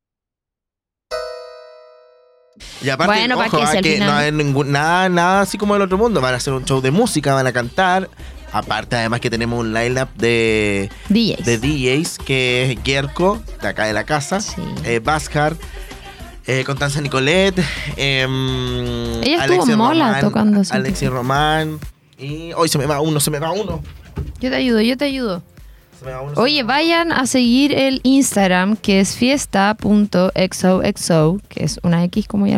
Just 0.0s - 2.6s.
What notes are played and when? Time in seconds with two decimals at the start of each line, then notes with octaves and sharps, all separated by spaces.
1.11 B4 C5 D#5 E5 A#5 B5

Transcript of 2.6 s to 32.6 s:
Y aparte, Bueno, ¿para ojo, qué ah, que final? no hay ningún, nada, nada así como del otro mundo. Van a hacer un show de música, van a cantar. Aparte, además que tenemos un lineup de, DJs. de DJs, que es Gierko, de acá de la casa, Sí. eh, eh, Constanza Nicolet, em, Ella estuvo Alexis mola Román, tocando, Alexis. Román. Y hoy se me va uno, se me va uno. Yo te ayudo, yo te ayudo. Oye, vayan a seguir el Instagram que es fiesta.xoxo, que es una X, como ya